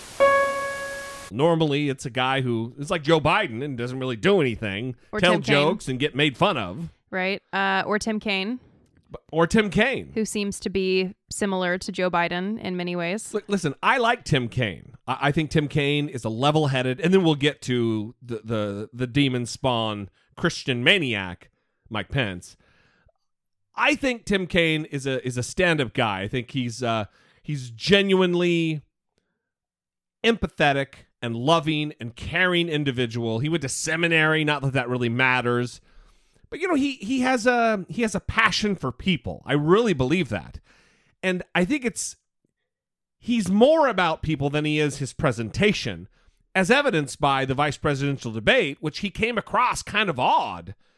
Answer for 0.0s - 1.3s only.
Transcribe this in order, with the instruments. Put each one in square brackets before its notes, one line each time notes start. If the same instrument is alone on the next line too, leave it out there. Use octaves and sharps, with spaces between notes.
[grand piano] C#5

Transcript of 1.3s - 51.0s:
Normally, it's a guy who is like Joe Biden and doesn't really do anything, Or tell Tim Kaine. jokes, and get made fun of. Right? Uh, or Tim Kaine, Or Tim Kaine. who seems to be similar to Joe Biden in many ways. Look, listen, I like Tim Kaine. I, I think Tim Kaine is a level-headed, and then we'll get to the the the demon spawn Christian maniac, Mike Pence. I think Tim Kaine is a is a stand-up guy. I think he's uh he's genuinely empathetic and loving and caring individual. He went to seminary, not that that really matters. But you know, he he has a he has a passion for people. I really believe that. And I think it's he's more about people than he is his presentation. as evidenced by the vice presidential debate, which he came across kind of odd